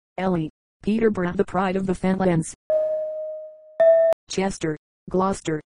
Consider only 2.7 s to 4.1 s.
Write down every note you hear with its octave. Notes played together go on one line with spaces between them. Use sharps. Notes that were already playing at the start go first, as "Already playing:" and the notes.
Already playing: D#5
E5